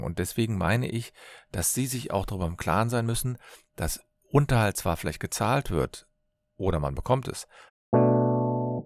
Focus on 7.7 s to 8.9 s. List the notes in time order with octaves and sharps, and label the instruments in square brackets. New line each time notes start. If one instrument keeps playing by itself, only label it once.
[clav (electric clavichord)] B2 A3 D4